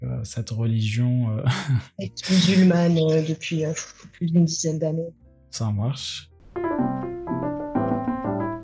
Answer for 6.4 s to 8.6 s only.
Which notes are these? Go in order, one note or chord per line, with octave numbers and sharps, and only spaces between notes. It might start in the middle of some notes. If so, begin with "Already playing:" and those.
F4
E4
D4
C3 G3 C4
F4
C3 F3 E4
D4
D4
A2 E3 G3 C4
C4
C4
A2 G3 D4
E4